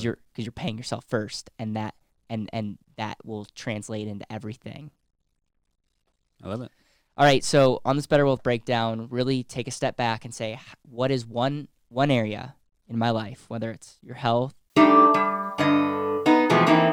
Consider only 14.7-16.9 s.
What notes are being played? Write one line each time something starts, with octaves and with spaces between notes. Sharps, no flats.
G3 A3 D4 D#4 G4
G3
G2 D3 D#5
B3 D#4
B2 E3 F3 G#3 A3 C4
E3 A#3 C4 D#4 E4